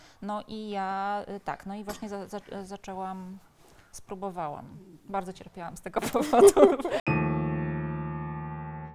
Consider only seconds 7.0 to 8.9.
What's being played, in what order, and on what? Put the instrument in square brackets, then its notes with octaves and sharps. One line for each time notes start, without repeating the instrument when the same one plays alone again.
[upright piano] D#2 F3 A3 A5 D#7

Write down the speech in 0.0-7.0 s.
No i ja, e, tak, no i właśnie za, za, zaczęłam, spróbowałam. Bardzo cierpiałam z tego powodu